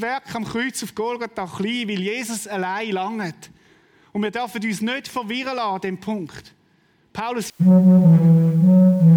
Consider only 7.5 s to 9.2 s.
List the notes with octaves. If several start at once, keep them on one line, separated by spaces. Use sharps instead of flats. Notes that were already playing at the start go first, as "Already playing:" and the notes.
E3
F#3
F#3
E3
E3
F#3
E3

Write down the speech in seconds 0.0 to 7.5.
Werk am Kreuz auf Golgatha klein, weil Jesus allein langt. Und wir dürfen uns nicht verwirren lassen an dem Punkt. Paulus